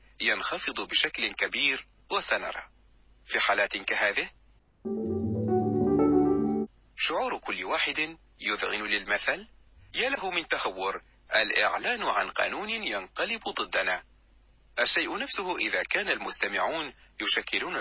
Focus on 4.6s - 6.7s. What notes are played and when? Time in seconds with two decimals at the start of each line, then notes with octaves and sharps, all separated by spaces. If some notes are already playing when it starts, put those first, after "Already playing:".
4.85 A3 G4
4.97 A4
5.03 F#2
5.10 G4
5.23 A2
5.35 B4
5.42 G3
5.48 F#4
5.61 D3 G4
5.73 F#4
5.81 D2
5.87 G4
5.99 D3 A4
6.12 F#4
6.18 D3
6.25 G4
6.38 A3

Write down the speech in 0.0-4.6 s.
ينخفض بشكل كبير وسنرى. في حالات كهذه